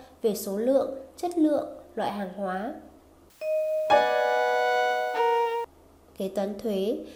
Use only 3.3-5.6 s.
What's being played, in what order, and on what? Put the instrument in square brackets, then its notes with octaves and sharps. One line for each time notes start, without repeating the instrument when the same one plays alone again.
[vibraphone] D#5
[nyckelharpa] B4 F#5 [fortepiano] D5 G#5
[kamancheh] A#4